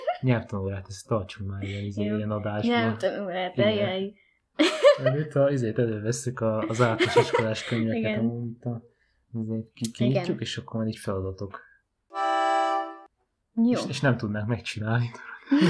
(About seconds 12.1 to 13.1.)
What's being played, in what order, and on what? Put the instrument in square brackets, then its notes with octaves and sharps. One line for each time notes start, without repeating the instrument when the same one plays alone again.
[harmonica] E4 G4 D5